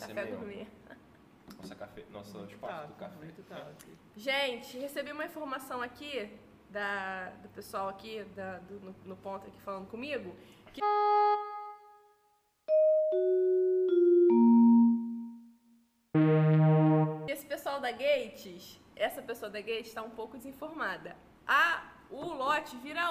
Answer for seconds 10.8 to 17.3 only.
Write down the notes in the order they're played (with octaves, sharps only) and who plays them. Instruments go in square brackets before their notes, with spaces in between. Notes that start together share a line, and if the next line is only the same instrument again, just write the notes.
[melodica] G#4
[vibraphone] D#5
F#4
F4
A#3
[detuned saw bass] D#3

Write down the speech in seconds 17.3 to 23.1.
esse pessoal da Gates, essa pessoa da Gates está um pouco desinformada. A, o lote vira